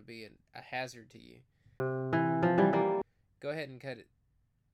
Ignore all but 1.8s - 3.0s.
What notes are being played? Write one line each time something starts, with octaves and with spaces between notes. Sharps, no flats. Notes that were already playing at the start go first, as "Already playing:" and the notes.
Already playing: C3
E3
F3
E3 G3
G3 A#3